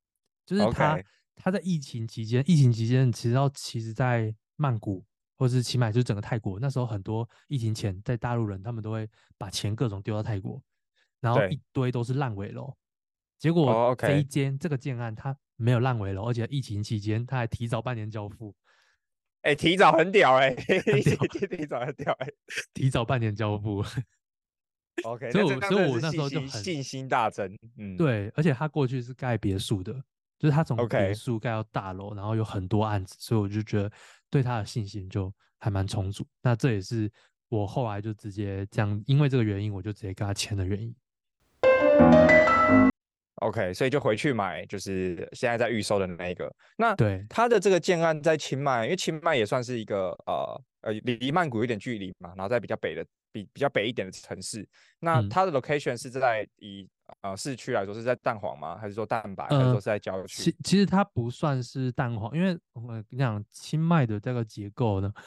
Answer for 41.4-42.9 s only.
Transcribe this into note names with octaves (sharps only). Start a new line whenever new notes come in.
C5
D4
E2
D#5
B6
E6
G#1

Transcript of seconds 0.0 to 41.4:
就是它它在疫情期间，疫情期间其实到其实，在曼谷或者是清迈，就是整个泰国那时候很多疫情前在大陆人，他们都会把钱各种丢到泰国，然后一堆都是烂尾楼。结果这一间这个建案它没有烂尾楼，而且疫情期间它还提早半年交付。哎、欸，提早很屌哎、欸，提早很屌哎、欸，提早半年交付。OK， 所以我所以我那时候就很信心大增。嗯，对，而且他过去是盖别墅的，就是他从别墅盖到大楼，然后有很多案子，所以我就觉得对他的信心就还蛮充足。那这也是我后来就直接这样，因为这个原因，我就直接跟他签的原因。